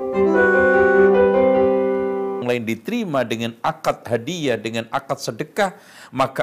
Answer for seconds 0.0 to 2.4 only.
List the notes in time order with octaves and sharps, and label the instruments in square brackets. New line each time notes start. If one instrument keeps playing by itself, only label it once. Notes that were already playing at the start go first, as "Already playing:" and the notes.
Already playing: [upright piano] C4 G4
[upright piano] G3 [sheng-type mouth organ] C5
[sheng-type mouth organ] E4
[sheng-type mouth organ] F#4 [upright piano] B4
[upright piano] C4
G4
G3
B4
C4
G4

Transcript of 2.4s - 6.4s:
lain diterima dengan akad hadiah dengan akad sedekah maka